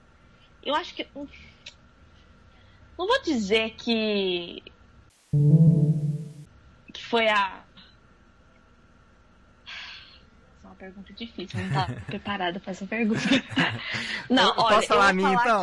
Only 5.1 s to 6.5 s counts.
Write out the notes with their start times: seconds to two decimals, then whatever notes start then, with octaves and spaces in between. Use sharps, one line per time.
5.33 D3
5.50 E3
5.67 D3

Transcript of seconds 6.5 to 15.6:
que foi a. Essa é uma pergunta difícil, não tá preparada para essa pergunta. Não, eu, olha, posso falar a minha então?